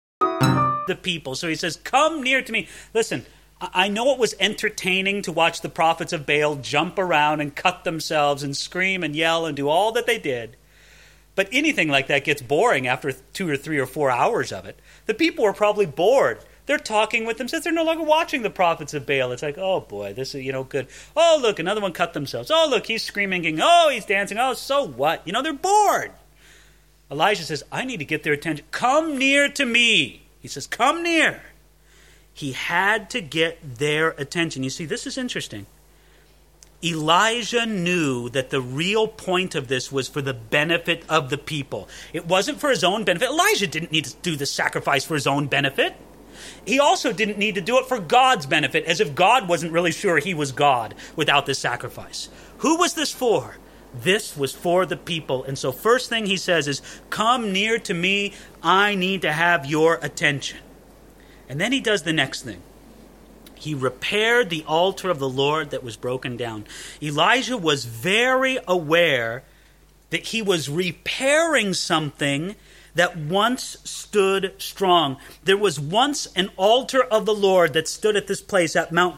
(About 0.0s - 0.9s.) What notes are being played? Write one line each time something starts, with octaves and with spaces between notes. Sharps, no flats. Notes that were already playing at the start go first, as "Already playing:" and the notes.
E4 F#4 D#6
F#2 C3 D#3 E6
D5 D6